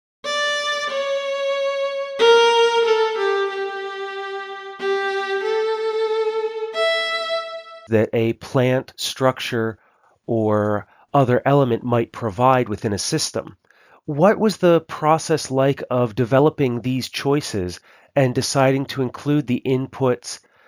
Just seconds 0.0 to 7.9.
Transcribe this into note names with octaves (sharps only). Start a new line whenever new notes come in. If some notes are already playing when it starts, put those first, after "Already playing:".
D5
C#5
A#4
A4
G4
G4
G4
A4
E5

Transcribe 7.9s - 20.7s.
that a plant structure or other element might provide within a system. What was the process like of developing these choices and deciding to include the inputs